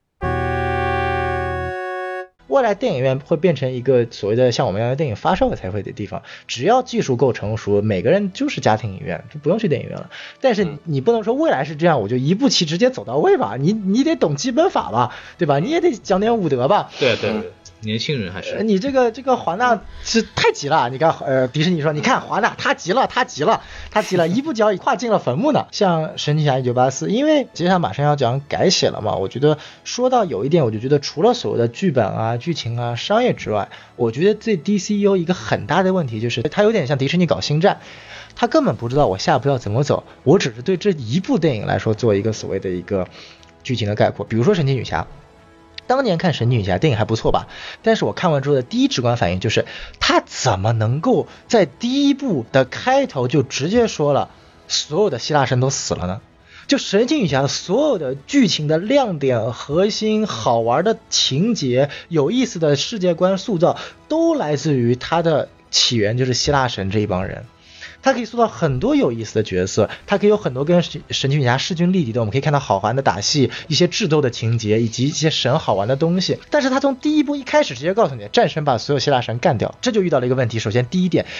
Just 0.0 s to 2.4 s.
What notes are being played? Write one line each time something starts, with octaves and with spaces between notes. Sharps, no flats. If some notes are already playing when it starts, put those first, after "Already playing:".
E2 B2 E3 F#4 G4 C#5